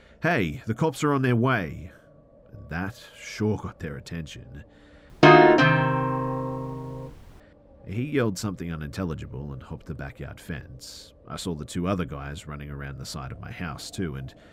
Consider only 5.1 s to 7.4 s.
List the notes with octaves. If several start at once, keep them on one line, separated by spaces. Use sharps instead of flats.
D#3 A3 A#3 D#4 F4 F#4
C3 D#3 C4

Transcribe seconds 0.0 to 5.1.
Hey, the cops are on their way! And that sure got their attention.